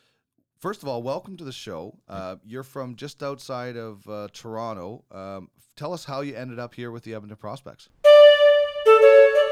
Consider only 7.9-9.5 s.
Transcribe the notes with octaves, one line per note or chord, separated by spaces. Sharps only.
D5
A4
C#5
D5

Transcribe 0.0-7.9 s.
Uh, first of all, welcome to the show. Uh, you're from just outside of Toronto. Um, tell us how you ended up here with the Edmonton Prospects.